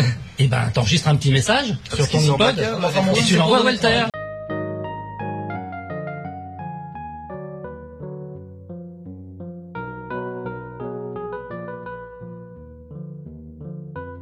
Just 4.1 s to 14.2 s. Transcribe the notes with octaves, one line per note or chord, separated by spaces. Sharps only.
G#1 D#5
G#2 D#3 F#3 D#5
G#1 A#5
G#2 D#3 F#3 G#5
F5
F#2 F#5
F5
D3 F3 D#5
F5
F#2 F#5
D3 F3 G#5
D#2 G#5
D3 F#3 D5
D#2 B4
D3 F#3
F#2
F3
F#2
F3
B1 A#4
B2 F#3 B4
B1 A#4
B2 F#3 G#4
A#1 G#4
B4
A#2 F3 D5
B4
A#1 B4
A#2 F3
D#2
D3 F3
D#2
D3 F3
F2 B4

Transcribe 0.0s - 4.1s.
Eh ben, t'enregistres un petit message sur ton iPod et tu l'envoies à Walter.